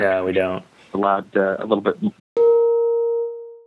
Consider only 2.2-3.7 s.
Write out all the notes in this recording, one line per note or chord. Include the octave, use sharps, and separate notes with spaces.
A#4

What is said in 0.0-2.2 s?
Yeah, we don't allowed uh, a little bit